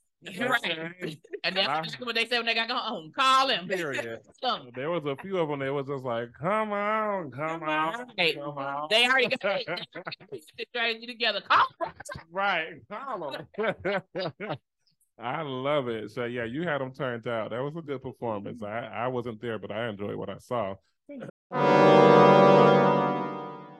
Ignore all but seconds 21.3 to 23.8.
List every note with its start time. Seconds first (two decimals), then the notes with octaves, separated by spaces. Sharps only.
21.54 D3 D#3 F#3 G3 A#3 B3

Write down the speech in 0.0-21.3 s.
You're right. And that's what they say when they got home. Call him. Period. So, There was a few of them that was just like, "Come on, come on, Hey, come on." they already got the strategy together. Call him. right. Call 'em. I love it. So yeah, you had them turned out. That was a good performance. I I wasn't there, but I enjoyed what I saw.